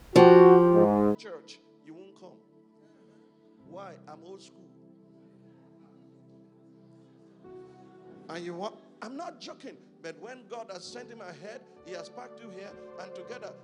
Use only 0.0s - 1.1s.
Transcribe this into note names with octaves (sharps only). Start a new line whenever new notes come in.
F3 F#4 G4
G#2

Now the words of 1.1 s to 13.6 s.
church, you won't come. Why? I'm old school. And you want, I'm not joking, but when God has sent him ahead, he has packed you here, and together